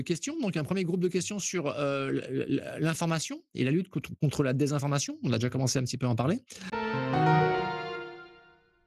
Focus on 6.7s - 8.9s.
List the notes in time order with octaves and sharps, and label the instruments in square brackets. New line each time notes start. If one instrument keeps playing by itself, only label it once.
[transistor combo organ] A3 [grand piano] A#4
[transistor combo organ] C3
[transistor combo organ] D#3 [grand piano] F#4
[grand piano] A#4
[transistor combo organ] F#3
[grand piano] A#4
[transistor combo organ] F4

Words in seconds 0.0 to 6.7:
questions. Donc, un premier groupe de questions sur euh, l'information et la lutte contre, la désinformation. On a déjà commencé un petit peu à en parler.